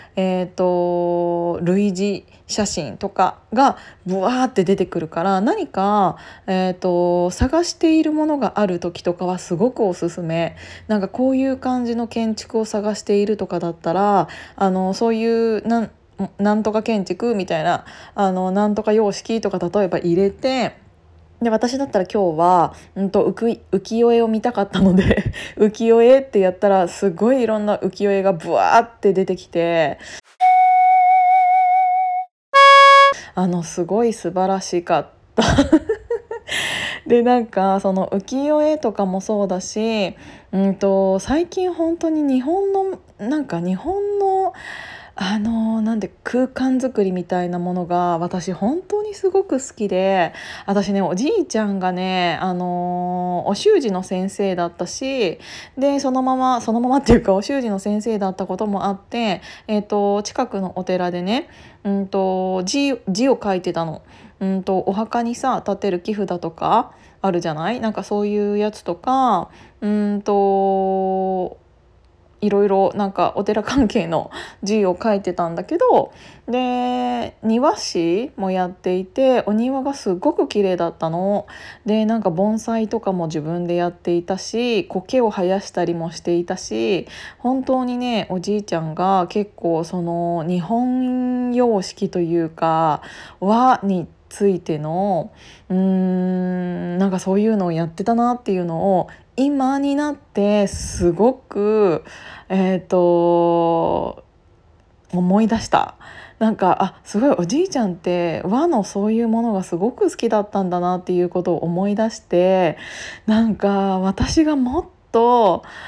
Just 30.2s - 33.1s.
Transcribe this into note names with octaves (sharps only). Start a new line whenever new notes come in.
F#5
C#5